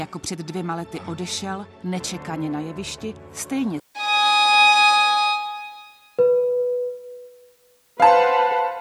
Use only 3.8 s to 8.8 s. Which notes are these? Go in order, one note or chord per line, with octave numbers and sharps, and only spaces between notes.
G#5 D#6
B4
B4 C5 F5 F#5 A5